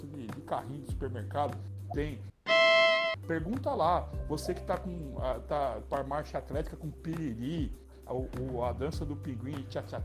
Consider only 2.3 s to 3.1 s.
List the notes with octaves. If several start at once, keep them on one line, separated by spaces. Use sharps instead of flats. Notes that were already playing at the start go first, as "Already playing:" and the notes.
E5 C6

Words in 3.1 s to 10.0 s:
Pergunta lá, você que tá com. tá para marcha atlética com piriri, a, a dança do pinguim, tchá tchá